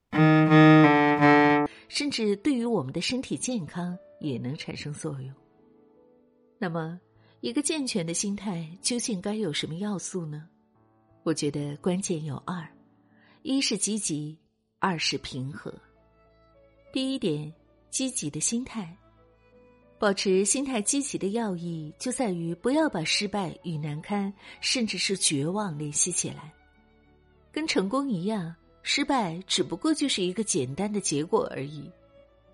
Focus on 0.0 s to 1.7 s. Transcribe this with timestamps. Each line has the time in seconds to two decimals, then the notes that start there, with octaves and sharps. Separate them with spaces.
0.13 D#3
0.49 D#3
0.84 D3
1.20 D3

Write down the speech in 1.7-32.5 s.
甚至对于我们的身体健康也能产生作用。那么，一个健全的心态究竟该有什么要素呢？我觉得关键有二：一是积极，二是平和。第一点，积极的心态。保持心态积极的要义，就在于不要把失败与难堪，甚至是绝望联系起来。跟成功一样，失败只不过就是一个简单的结果而已。